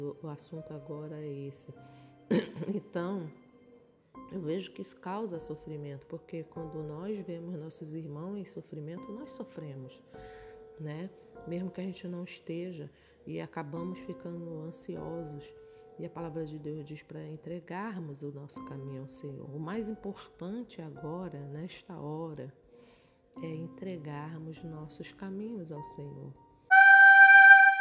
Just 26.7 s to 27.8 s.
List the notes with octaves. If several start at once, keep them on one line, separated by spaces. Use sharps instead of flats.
G5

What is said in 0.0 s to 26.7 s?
o, o assunto agora é esse. então, Eu vejo que isso causa sofrimento, porque quando nós vemos nossos irmãos em sofrimento, nós sofremos, né? Mesmo que a gente não esteja e acabamos ficando ansiosos. E a palavra de Deus diz para entregarmos o nosso caminho ao Senhor. O mais importante agora, nesta hora, é entregarmos nossos caminhos ao Senhor.